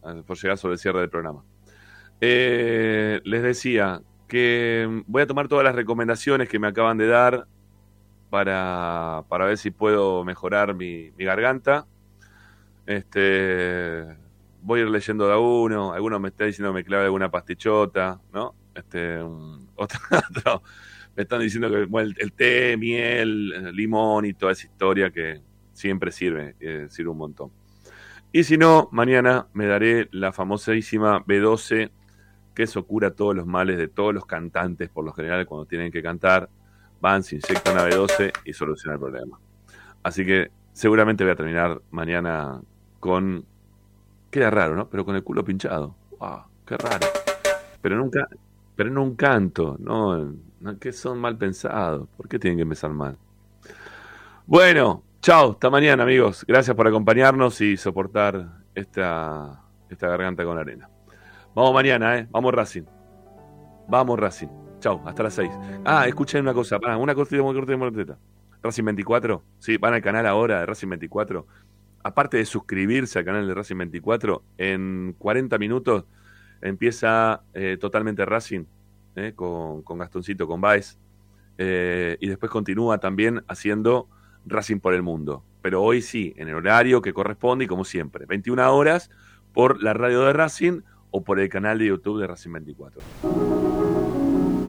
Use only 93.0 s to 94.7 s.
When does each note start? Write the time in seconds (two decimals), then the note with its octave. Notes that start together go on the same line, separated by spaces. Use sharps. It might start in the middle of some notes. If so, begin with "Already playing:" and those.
93.23 E2 B2 F#3 D#4 F#4
93.37 E4 G#4
93.50 D#4 F#4
93.64 D#4 F#4
93.77 E2 B2 F#3 E4 G#4
93.95 D#4 F#4
94.13 C#4 E4
94.31 E2 B2 F#3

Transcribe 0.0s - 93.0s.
por llegar sobre el cierre del programa. les decía que voy a tomar todas las recomendaciones que me acaban de dar para, para ver si puedo mejorar mi, garganta. Este, voy a ir leyendo de a uno, algunos me están diciendo que me clave alguna pastichota, ¿no? Este, otro, me están diciendo que el, té, miel, limón y toda esa historia que siempre sirve, eh, sirve un montón. Y si no, mañana me daré la famosísima B12, que eso cura todos los males de todos los cantantes, por lo general, cuando tienen que cantar van, se inyectan una B12 y soluciona el problema. Así que seguramente voy a terminar mañana con. Queda raro, ¿no? Pero con el culo pinchado. ¡Wow! ¡Qué raro! Pero nunca. Pero no un canto, ¿no? Que son mal pensados. ¿Por qué tienen que empezar mal? Bueno, chao, hasta mañana, amigos. Gracias por acompañarnos y soportar esta, esta garganta con arena. Vamos mañana, ¿eh? Vamos Racing. Vamos Racing. Chau, hasta las 6. Ah, escuchen una cosa, una cortita muy cortita, cortita. Racing 24, sí, van al canal ahora de Racing 24. Aparte de suscribirse al canal de Racing 24, en 40 minutos empieza eh, totalmente Racing eh, con, con, Gastoncito, con Baez. Eh, y después continúa también haciendo Racing por el Mundo. Pero hoy sí, en el horario que corresponde y como siempre, 21 horas por la radio de Racing o por el canal de YouTube de Racing 24.